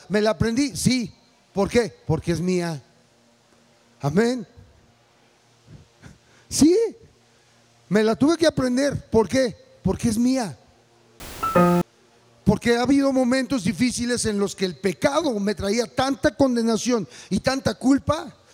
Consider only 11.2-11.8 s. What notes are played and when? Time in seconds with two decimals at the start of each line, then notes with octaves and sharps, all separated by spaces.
11.43 E6
11.55 F3 D#6